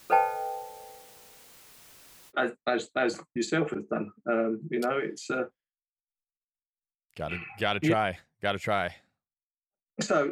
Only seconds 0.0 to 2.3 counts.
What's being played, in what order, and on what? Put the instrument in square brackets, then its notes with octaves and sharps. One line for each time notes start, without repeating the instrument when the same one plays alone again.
[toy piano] A4 B4 C5 D#5 G5 A5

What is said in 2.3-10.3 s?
as as, as yourself has done. Um, you know, it's uh, gotta gotta try, yeah. gotta try. So